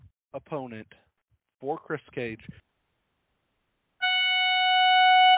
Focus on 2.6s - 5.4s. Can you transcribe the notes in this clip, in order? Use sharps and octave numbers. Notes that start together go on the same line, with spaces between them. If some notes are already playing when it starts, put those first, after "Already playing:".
F#5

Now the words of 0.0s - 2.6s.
opponent for Chris Cage